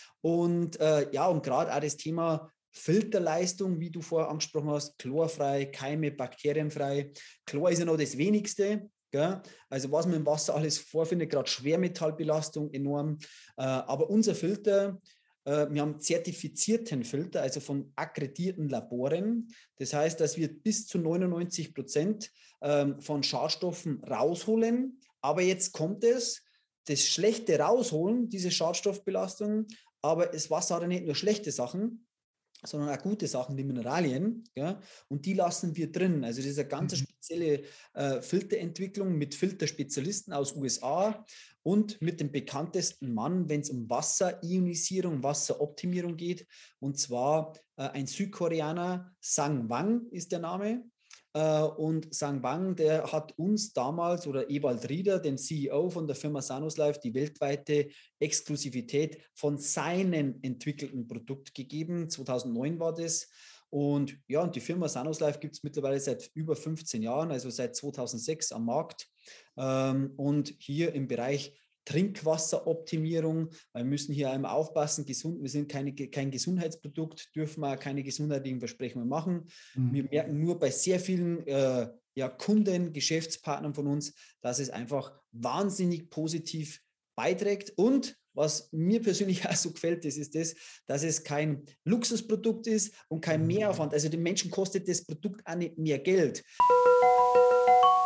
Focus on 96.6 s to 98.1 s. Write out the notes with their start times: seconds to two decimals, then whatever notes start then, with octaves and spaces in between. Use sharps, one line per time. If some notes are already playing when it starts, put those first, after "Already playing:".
Already playing: B5
96.70 B4
96.86 B4
97.02 F#5
97.18 B5
97.35 B4
97.51 B4
97.67 F#5
97.83 C#6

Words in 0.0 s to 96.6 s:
Und äh, ja, und gerade auch das Thema Filterleistung, wie du vorher angesprochen hast, chlorfrei, Keime, bakterienfrei. Chlor ist ja noch das wenigste. Gell? Also was man im Wasser alles vorfindet, gerade Schwermetallbelastung enorm. Äh, aber unser Filter, äh, wir haben zertifizierten Filter, also von akkreditierten Laboren. Das heißt, dass wir bis zu 99 Prozent ähm, von Schadstoffen rausholen. Aber jetzt kommt es, das Schlechte rausholen, diese Schadstoffbelastung, aber das Wasser hat ja nicht nur schlechte Sachen, sondern auch gute Sachen, die Mineralien. Ja, und die lassen wir drin. Also das ist eine ganz mhm. spezielle äh, Filterentwicklung mit Filterspezialisten aus USA und mit dem bekanntesten Mann, wenn es um Wasserionisierung, Wasseroptimierung geht. Und zwar äh, ein Südkoreaner, Sang Wang ist der Name. Äh, und Sang Bang, der hat uns damals oder Ewald Rieder, den CEO von der Firma Sanus Life, die weltweite Exklusivität von seinem entwickelten Produkt gegeben. 2009 war das. Und ja, und die Firma Sanus Life gibt es mittlerweile seit über 15 Jahren, also seit 2006 am Markt. Ähm, und hier im Bereich Trinkwasseroptimierung. Wir müssen hier einmal aufpassen, gesund, wir sind keine, kein Gesundheitsprodukt, dürfen wir keine gesundheitlichen Versprechungen machen. Mhm. Wir merken nur bei sehr vielen äh, ja, Kunden, Geschäftspartnern von uns, dass es einfach wahnsinnig positiv beiträgt und was mir persönlich auch so gefällt, das ist das, dass es kein Luxusprodukt ist und kein mhm. Mehraufwand. Also den Menschen kostet das Produkt auch nicht mehr Geld.